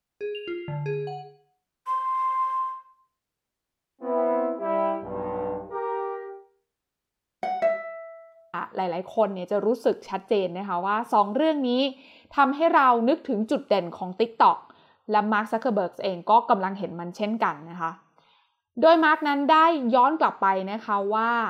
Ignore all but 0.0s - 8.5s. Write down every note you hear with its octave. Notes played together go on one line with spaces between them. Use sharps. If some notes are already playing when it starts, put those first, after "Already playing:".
G#4
F7
F4
D3
G#4
F#5
C6
B3 C4 E4
G3 E4 G4
B1 G2
G4 A#4
F#5
E5